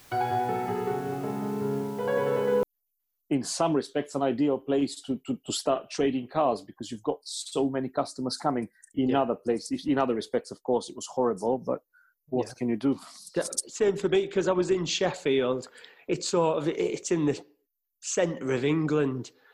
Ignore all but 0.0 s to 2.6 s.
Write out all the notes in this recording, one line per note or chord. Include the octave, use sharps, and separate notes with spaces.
B2 F#5
G#5
B2
F#3 A4
B2 G#4
C#3 F#4
C#3
G#4
G#3 A4
G#3
C#3
C#3
C#3 B4
C#5
C#3 B4
A4
G#3 B4
B4